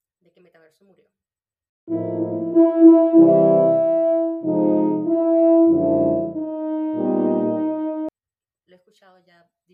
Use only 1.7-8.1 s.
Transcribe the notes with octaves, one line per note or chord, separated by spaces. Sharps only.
A2 F3 A#3 D#4 E4
E4
E4
E4
C3 E3 G3 E4
C3 F3 G#3 D#4
E4
F#2 D3 F3 G#3 E4
D#4
A#2 G3 B3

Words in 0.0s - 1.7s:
de que metaverso murió.